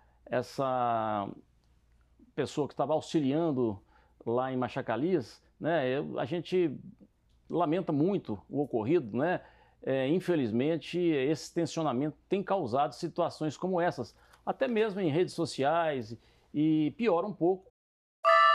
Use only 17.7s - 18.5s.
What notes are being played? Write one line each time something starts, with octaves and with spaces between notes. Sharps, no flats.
E5 D6 D#6 A6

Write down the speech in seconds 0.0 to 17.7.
essa pessoa que estava auxiliando lá em Machacalias, né, a gente lamenta muito o ocorrido, né? É, infelizmente, esse tensionamento tem causado situações como essas, até mesmo em redes sociais, e piora um pouco